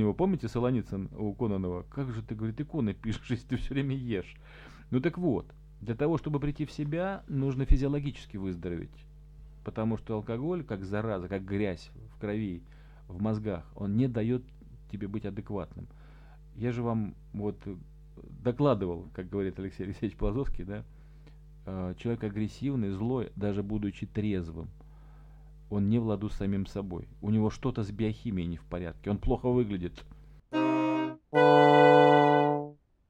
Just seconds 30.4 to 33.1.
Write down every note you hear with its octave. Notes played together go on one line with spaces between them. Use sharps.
C3 D#4
D3 B4